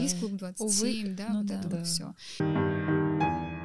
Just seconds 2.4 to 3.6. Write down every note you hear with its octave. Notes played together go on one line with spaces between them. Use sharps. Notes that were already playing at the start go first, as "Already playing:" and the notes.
Already playing: G2 D#3 G3
G2
D#3 G3
E2 G#5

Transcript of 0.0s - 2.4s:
есть клуб 27, Увы, да, ну, вот да, это да. вот все.